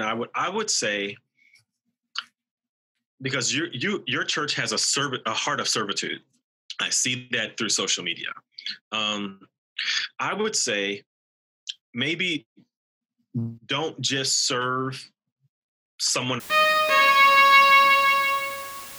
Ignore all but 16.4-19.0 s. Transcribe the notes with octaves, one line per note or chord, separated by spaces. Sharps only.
D#5
C#5